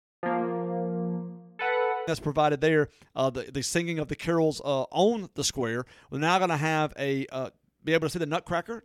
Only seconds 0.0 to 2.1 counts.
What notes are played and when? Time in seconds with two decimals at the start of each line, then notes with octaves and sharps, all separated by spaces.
0.23 F3 A#3
1.59 A4 B4 F#5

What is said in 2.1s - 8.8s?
that's provided there, uh, the, the singing of the carols uh, on the square. We're now going to have a uh, be able to see the Nutcracker.